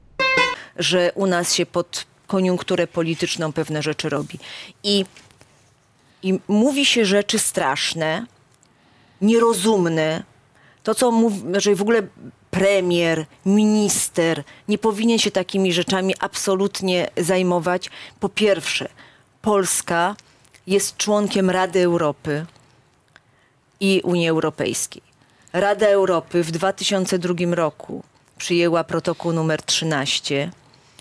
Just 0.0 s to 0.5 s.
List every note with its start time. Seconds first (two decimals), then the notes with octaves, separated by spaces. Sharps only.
0.19 C5
0.37 B4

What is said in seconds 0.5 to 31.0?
że u nas się pod koniunkturę polityczną pewne rzeczy robi. I, i mówi się rzeczy straszne, nierozumne. To, co mówi, że w ogóle premier, minister nie powinien się takimi rzeczami absolutnie zajmować. Po pierwsze, Polska jest członkiem Rady Europy i Unii Europejskiej. Rada Europy w 2002 roku przyjęła protokół numer 13,